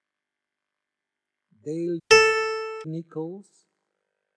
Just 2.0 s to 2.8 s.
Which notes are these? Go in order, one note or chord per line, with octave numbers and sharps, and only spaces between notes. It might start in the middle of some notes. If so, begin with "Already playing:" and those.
A4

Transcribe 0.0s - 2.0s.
Dale